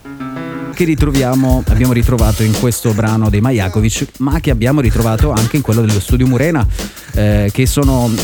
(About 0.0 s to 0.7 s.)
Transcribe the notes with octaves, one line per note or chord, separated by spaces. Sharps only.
C#3
C3
E3
C#3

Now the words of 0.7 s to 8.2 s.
che ritroviamo, abbiamo ritrovato in questo brano dei Majakovic, ma che abbiamo ritrovato anche in quello dello studio Murena, eh, che sono